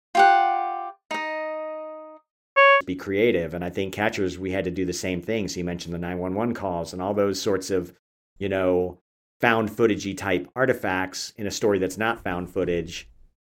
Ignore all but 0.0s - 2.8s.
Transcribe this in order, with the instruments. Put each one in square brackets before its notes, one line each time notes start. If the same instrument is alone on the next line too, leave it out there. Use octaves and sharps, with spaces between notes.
[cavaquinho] F4 G4 F#5
D#4 D#5
[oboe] C#5